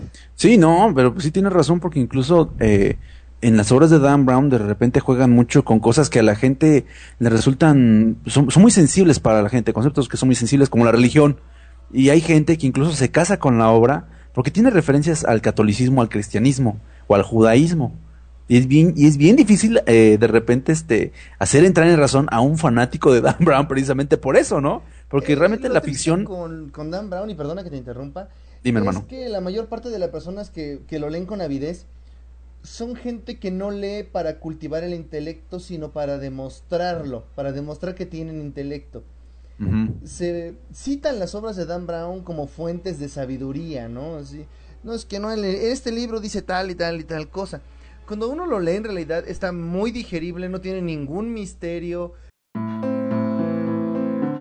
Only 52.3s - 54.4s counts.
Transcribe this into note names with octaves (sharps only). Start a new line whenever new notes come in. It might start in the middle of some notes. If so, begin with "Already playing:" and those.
A2
C4
A2
E3
A2
C4
D3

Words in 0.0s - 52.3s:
Sí, no, pero sí tienes razón porque incluso eh, en las obras de Dan Brown de repente juegan mucho con cosas que a la gente le resultan, son, son muy sensibles para la gente, conceptos que son muy sensibles como la religión. Y hay gente que incluso se casa con la obra porque tiene referencias al catolicismo, al cristianismo o al judaísmo. Y es bien, y es bien difícil eh, de repente este hacer entrar en razón a un fanático de Dan Brown precisamente por eso, ¿no? Porque Eh, realmente la ficción... Con, con Dan Brown, y perdona que te interrumpa. Dime, es hermano. que la mayor parte de las personas que, que lo leen con avidez son gente que no lee para cultivar el intelecto, sino para demostrarlo, para demostrar que tienen intelecto. Se citan las obras de Dan Brown como fuentes de sabiduría, ¿no? Así, no es que no, este libro dice tal y tal y tal cosa. Cuando uno lo lee en realidad está muy digerible, no tiene ningún misterio,